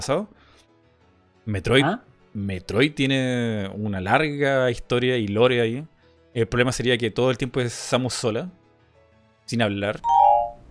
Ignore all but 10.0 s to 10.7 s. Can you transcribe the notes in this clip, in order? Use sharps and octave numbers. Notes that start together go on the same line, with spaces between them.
A#5
G5
G#5
D5
F5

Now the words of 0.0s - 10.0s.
pasado. Metroid, ah. Metroid tiene una larga historia y lore ahí. El problema sería que todo el tiempo es Samus sola sin hablar,